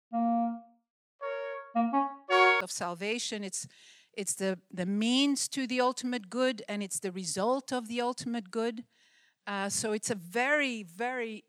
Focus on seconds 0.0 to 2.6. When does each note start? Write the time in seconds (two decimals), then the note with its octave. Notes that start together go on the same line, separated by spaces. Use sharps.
0.13 A#3
1.21 A#4 C#5
1.76 A#3
1.93 C#4
2.30 F#4 A#4 C#5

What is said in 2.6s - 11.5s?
of salvation. It's it's the, the means to the ultimate good, and it's the result of the ultimate good. Uh, so it's a very, very